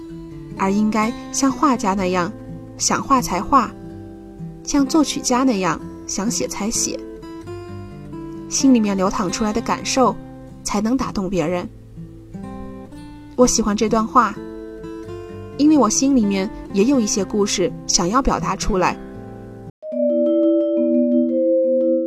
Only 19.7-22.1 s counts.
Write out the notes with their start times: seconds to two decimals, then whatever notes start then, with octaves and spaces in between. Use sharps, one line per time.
19.83 D#5
19.92 B3 D5
20.10 E4
20.26 E4
20.43 E4
20.61 E4
20.77 B3
20.94 B3
21.12 E4
21.29 E4 C5
21.46 E4
21.64 B3
21.81 E4